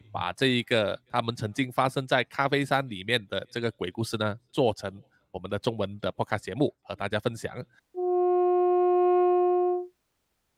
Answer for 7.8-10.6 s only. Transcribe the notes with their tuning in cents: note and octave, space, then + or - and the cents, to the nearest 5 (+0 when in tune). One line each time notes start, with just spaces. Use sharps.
F4 +45